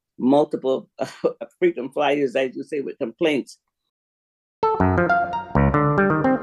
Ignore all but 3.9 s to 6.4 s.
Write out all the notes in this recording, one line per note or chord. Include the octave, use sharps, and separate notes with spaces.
A4
F#2
F3
F5
A#5
C#2
D3
G3
D#3
C4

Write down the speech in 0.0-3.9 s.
multiple uh, frequent flyers, as you say, with complaints,